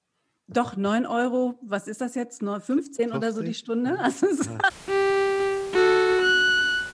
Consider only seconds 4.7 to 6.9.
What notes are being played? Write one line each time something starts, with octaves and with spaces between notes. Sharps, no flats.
G4
F#4 A4
F#6